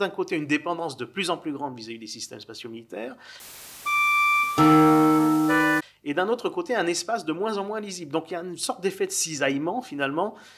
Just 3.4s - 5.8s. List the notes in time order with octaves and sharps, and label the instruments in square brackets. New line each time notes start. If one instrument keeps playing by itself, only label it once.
[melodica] D6
[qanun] D#3 [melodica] A#3 A4
[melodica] B4 D5